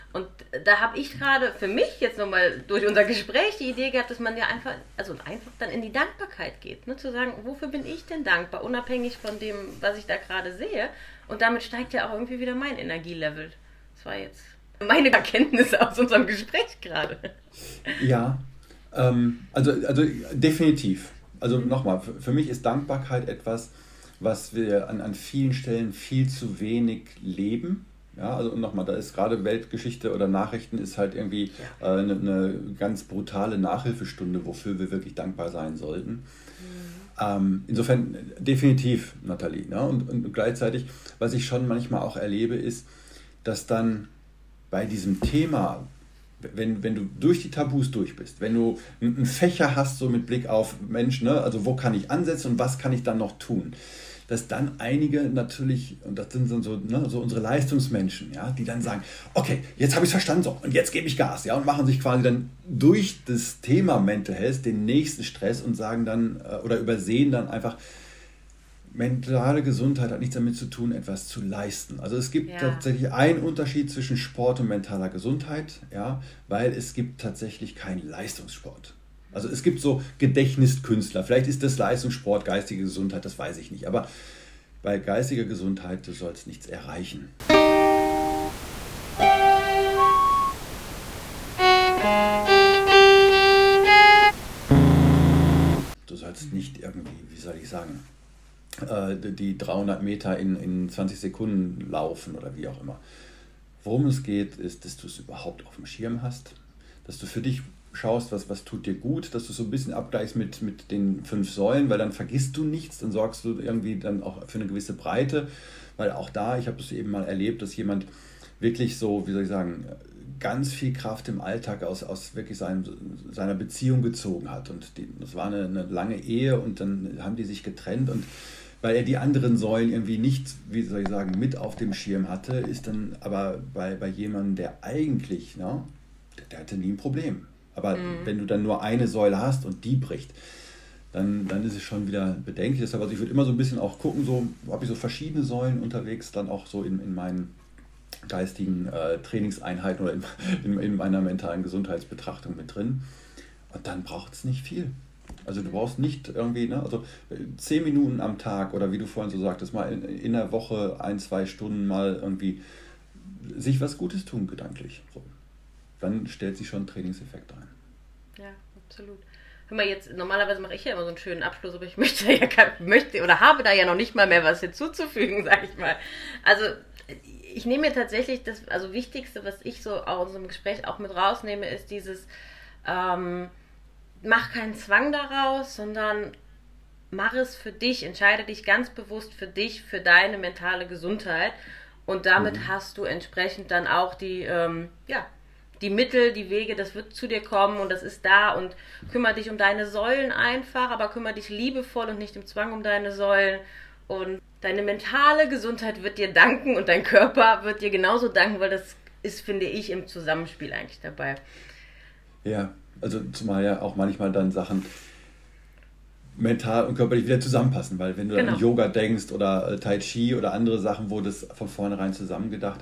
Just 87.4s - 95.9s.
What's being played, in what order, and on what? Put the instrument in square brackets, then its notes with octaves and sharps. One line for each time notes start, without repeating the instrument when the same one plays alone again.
[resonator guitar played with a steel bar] D#4 G4
[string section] G4 [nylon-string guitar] E5 F#5 G5
[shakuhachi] C#6
[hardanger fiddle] F#4
G#3
G4
G4
G4
G#4
[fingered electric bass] E2 C#3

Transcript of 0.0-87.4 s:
Und da habe ich gerade für mich jetzt nochmal durch unser Gespräch die Idee gehabt, dass man ja einfach, also einfach dann in die Dankbarkeit geht, ne? zu sagen, wofür bin ich denn dankbar, unabhängig von dem, was ich da gerade sehe. Und damit steigt ja auch irgendwie wieder mein Energielevel. Das war jetzt meine Erkenntnis aus unserem Gespräch gerade. Ja, ähm, also, also definitiv. Also nochmal, für mich ist Dankbarkeit etwas, was wir an, an vielen Stellen viel zu wenig leben. Ja, also nochmal, da ist gerade Weltgeschichte oder Nachrichten ist halt irgendwie ja. äh, eine, eine, ganz brutale Nachhilfestunde, wofür wir wirklich dankbar sein sollten. Mhm. Ähm, insofern definitiv, Nathalie. Ne? Und, und gleichzeitig, was ich schon manchmal auch erlebe, ist, dass dann bei diesem Thema wenn, wenn du durch die Tabus durch bist, wenn du einen Fächer hast, so mit Blick auf Mensch, ne, also wo kann ich ansetzen und was kann ich dann noch tun, dass dann einige natürlich, und das sind so, ne, so unsere Leistungsmenschen, ja, die dann sagen, okay, jetzt habe ich es verstanden, so, und jetzt gebe ich Gas, ja, und machen sich quasi dann durch das Thema Mental Health den nächsten Stress und sagen dann, äh, oder übersehen dann einfach, mentale Gesundheit hat nichts damit zu tun, etwas zu leisten. Also es gibt ja. tatsächlich einen Unterschied zwischen Sport und mentaler Gesundheit, ja, weil es gibt tatsächlich keinen Leistungssport. Also es gibt so Gedächtniskünstler. Vielleicht ist das Leistungssport geistige Gesundheit, das weiß ich nicht. Aber bei geistiger Gesundheit, du sollst nichts erreichen.